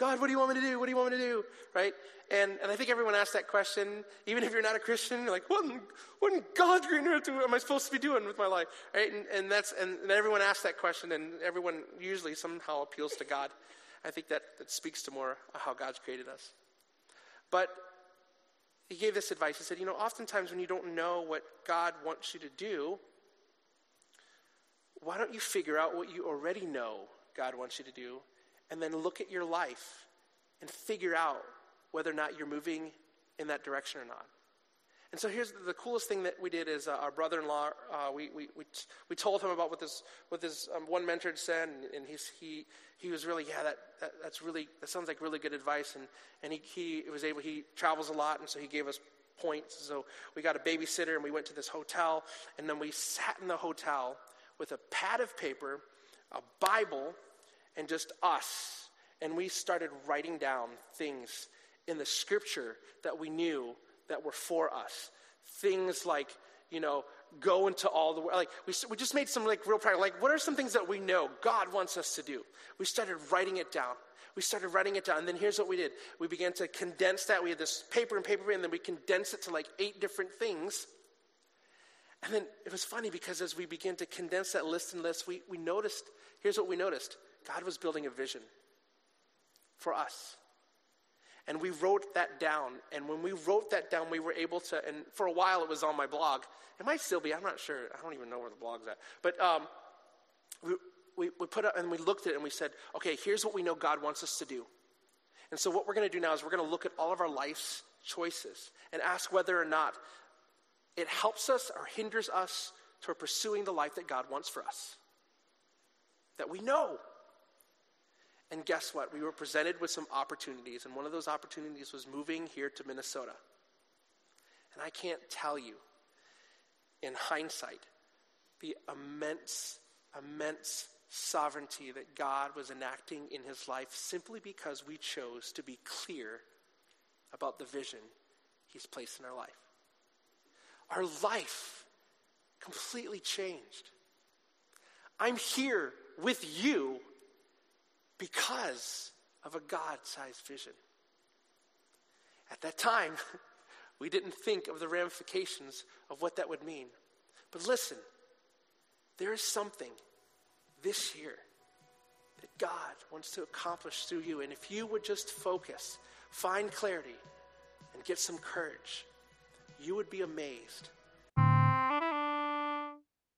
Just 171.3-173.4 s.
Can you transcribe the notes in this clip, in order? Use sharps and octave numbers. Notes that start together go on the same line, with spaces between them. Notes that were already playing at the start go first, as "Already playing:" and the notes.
A2 D3 C4
D4
E4
D4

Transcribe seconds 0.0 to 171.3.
God, what do you want me to do? What do you want me to do? Right? And, and I think everyone asked that question. Even if you're not a Christian, you're like, what in, what in God's green earth am I supposed to be doing with my life? Right? And, and that's, and, and everyone asks that question and everyone usually somehow appeals to God. I think that, that speaks to more how God's created us. But he gave this advice. He said, You know, oftentimes when you don't know what God wants you to do, why don't you figure out what you already know God wants you to do and then look at your life and figure out whether or not you're moving in that direction or not? And so here's the coolest thing that we did is uh, our brother-in-law, uh, we, we, we, t- we told him about what this, what this um, one mentor had said, and, and he, he was really, yeah, that, that, that's really, that sounds like really good advice. And, and he, he was able, he travels a lot, and so he gave us points. So we got a babysitter, and we went to this hotel, and then we sat in the hotel with a pad of paper, a Bible, and just us. And we started writing down things in the scripture that we knew that were for us. Things like, you know, go into all the world. Like, we, we just made some like real practical, like, what are some things that we know God wants us to do? We started writing it down. We started writing it down. And then here's what we did. We began to condense that. We had this paper and paper, and then we condensed it to like eight different things. And then it was funny because as we began to condense that list and list, we, we noticed, here's what we noticed. God was building a vision for us. And we wrote that down. And when we wrote that down, we were able to, and for a while it was on my blog. It might still be, I'm not sure. I don't even know where the blog's at. But um, we, we, we put up and we looked at it and we said, okay, here's what we know God wants us to do. And so what we're going to do now is we're going to look at all of our life's choices and ask whether or not it helps us or hinders us toward pursuing the life that God wants for us. That we know. And guess what? We were presented with some opportunities, and one of those opportunities was moving here to Minnesota. And I can't tell you, in hindsight, the immense, immense sovereignty that God was enacting in his life simply because we chose to be clear about the vision he's placed in our life. Our life completely changed. I'm here with you because of a God sized vision. At that time, we didn't think of the ramifications of what that would mean. But listen, there is something this year that God wants to accomplish through you. And if you would just focus, find clarity, and get some courage, you would be amazed.